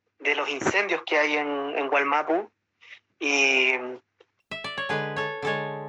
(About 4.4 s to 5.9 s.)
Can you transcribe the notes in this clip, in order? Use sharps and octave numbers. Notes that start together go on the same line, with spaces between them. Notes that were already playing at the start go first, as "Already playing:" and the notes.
Already playing: F#5
E5
D5
C#5
D3 G#3 G#4 B4
A4 C#5
D3 G#3 A4 C#5